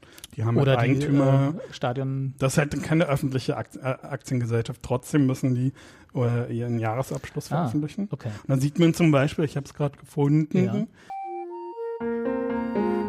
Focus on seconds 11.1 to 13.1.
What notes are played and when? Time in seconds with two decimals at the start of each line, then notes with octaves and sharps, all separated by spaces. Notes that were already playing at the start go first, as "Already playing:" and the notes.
Already playing: G5
11.24 F4
11.50 A#5
11.74 A#4
12.00 A#3 A#4
12.25 C4 A#5
12.50 A#3 A#5
12.75 G#3 F4